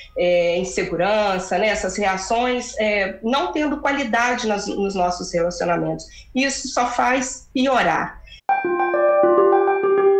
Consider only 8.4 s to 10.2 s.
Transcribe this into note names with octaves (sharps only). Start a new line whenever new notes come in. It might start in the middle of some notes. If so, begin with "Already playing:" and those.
G5
F4
G5
D5
D5
F4
G4
G5
G5
G4
G4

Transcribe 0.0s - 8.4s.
é, insegurança, né, essas reações, é, não tendo qualidade nas, nos nossos relacionamentos. Isso só faz piorar.